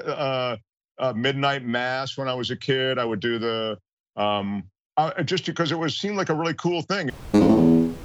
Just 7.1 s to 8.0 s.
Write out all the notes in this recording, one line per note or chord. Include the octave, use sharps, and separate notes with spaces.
G#2
F2
A2
E2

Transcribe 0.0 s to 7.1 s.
uh, uh, midnight mass when I was a kid. I would do the um, uh, just because it was seemed like a really cool thing.